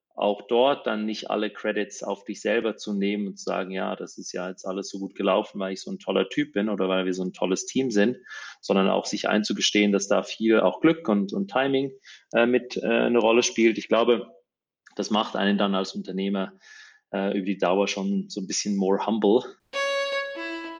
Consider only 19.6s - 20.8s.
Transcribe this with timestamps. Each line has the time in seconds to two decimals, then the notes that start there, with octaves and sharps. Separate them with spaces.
19.74 C#5
20.36 E4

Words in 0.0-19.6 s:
auch dort dann nicht alle Credits auf dich selber zu nehmen und zu sagen, ja, das ist ja jetzt alles so gut gelaufen, weil ich so ein toller Typ bin oder weil wir so ein tolles Team sind, sondern auch sich einzugestehen, dass da viel auch Glück und, und Timing äh, mit äh, eine Rolle spielt. Ich glaube, das macht einen dann als Unternehmer äh, über die Dauer schon so ein bisschen more humble